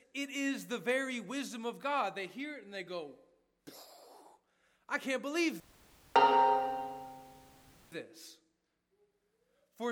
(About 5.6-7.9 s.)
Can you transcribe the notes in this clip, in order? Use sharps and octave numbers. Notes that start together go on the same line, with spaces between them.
C#3 C4 A#5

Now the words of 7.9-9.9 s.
this. For